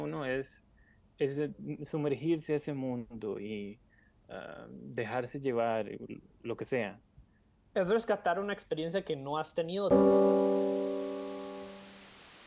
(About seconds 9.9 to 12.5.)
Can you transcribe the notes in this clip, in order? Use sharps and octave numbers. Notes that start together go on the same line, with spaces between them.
G3 C#4 B4 D5